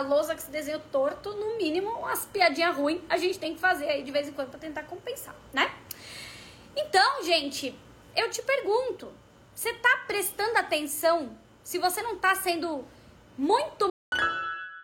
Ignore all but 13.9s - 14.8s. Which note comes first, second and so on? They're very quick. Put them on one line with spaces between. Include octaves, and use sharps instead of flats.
F#6 F#7 G#6 E6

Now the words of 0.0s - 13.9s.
lousa que se desenhou torto, no mínimo, umas piadinhas ruins a gente tem que fazer aí de vez em quando pra tentar compensar, né? Então, gente, eu te pergunto, você tá prestando atenção se você não tá sendo muito